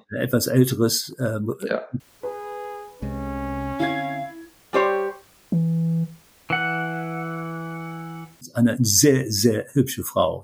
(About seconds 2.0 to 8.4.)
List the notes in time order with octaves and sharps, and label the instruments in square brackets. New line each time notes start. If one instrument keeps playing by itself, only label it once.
[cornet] G#4 [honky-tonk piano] B4
[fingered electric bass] C2 C3 G#3 [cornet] C#4
[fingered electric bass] D3 C4 [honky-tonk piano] E4 G#6 [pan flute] F5
[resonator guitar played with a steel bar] G3 G4 C5 C#5
[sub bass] E3
[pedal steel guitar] E3 F#5